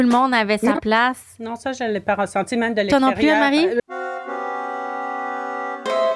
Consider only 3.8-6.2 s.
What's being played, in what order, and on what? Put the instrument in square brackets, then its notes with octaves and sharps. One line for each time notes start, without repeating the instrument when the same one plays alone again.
[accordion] C4 F#4 F5
B3 C#4 G4
[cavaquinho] C5 E5 [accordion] C#5 D#5